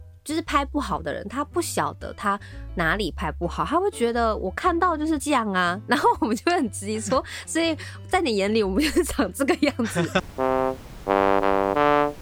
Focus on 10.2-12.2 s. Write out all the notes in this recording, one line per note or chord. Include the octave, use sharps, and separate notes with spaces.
C3
G2
G2
D3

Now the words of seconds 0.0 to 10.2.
就是拍不好的人，他不晓得他哪里拍不好，他会觉得我看到就是这样啊。然后我们就会很质疑说，所以在你眼里，我们就是长这个样子，